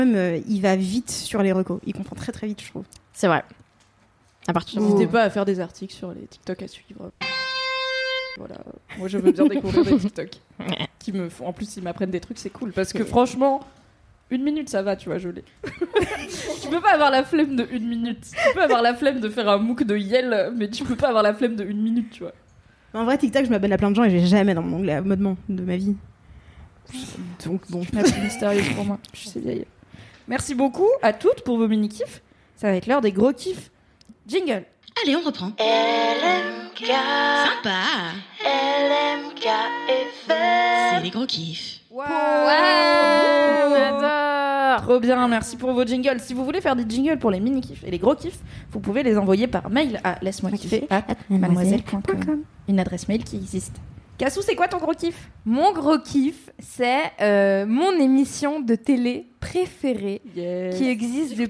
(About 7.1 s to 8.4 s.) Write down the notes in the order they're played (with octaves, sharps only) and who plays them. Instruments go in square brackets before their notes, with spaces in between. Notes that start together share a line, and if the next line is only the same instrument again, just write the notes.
[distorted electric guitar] C5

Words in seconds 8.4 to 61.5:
Voilà. Moi, je veux bien découvrir des TikTok qui me font. En plus, ils m'apprennent des trucs, c'est cool. Parce que franchement, une minute, ça va, tu vois, je l'ai. tu peux pas avoir la flemme de une minute. Tu peux avoir la flemme de faire un MOOC de Yale, mais tu peux pas avoir la flemme de une minute, tu vois. Mais en vrai, TikTok, je m'abonne à plein de gens et j'ai jamais dans mon onglet abonnement de ma vie. Donc bon. La plus mystérieuse pour moi. Je suis vieille. Merci beaucoup à toutes pour vos mini-kifs. Ça va être l'heure des gros kiffs. Jingle. Allez, on reprend. LMK, Sympa. LMK FM. C'est les gros kiffs. Ouais, on adore. Trop bien, merci pour vos jingles. Si vous voulez faire des jingles pour les mini kiffs et les gros kiffs, vous pouvez les envoyer par mail à laisse-moi kiffer mademoiselle.com. Une adresse mail qui existe. Cassou, c'est quoi ton gros kiff? Mon gros kiff, c'est euh, mon émission de télé préférée qui existe Tu depuis.